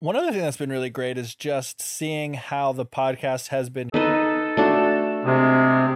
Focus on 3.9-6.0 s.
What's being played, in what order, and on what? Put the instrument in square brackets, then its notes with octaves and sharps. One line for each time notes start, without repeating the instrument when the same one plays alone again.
[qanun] D#4 B4 D#5 [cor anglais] A4
[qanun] A3 D4 F#4
[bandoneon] C3 [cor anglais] G#3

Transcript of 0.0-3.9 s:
One other thing that's been really great is just seeing how the podcast has been